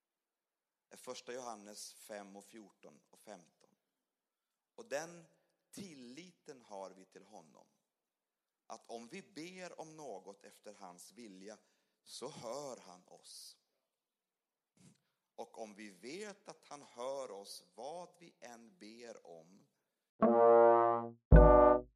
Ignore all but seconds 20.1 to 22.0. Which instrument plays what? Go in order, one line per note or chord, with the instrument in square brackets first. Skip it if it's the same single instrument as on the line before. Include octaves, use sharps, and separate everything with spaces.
[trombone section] A#2 [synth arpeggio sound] A3 A#3
[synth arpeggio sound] G#1 E3 B4 [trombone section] B2 D4